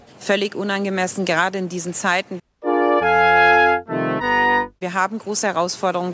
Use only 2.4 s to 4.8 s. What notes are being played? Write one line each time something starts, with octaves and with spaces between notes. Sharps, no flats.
D4 F4 G#4 A#4 D5
F2 A4 F5 G#5
C3 D#3 F3 G3 A3
G1 B3 A#5